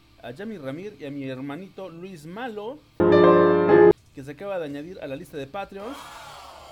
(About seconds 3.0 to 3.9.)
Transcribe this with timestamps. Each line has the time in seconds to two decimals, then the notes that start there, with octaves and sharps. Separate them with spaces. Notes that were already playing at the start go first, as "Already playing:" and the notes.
Already playing: G2 F3 G#3 C5
3.12 D5
3.24 C5
3.68 F3 G#3 G#4